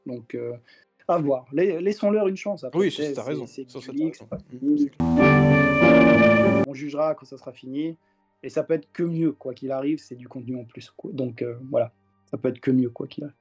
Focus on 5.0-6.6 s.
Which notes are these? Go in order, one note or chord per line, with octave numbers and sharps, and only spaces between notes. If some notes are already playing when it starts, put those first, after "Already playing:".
Already playing: E2
D3 G3 D4 D5
C#3 D5
E3 A#3 C#4 F4
A2
G3 C#4 G4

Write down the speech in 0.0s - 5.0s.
Donc, euh, à voir. La- Laissons-leur une chance. Après, Oui, c'est- raison. C'est Ça, ça, du t'as leak, raison. c'est pas fini. c'est clair.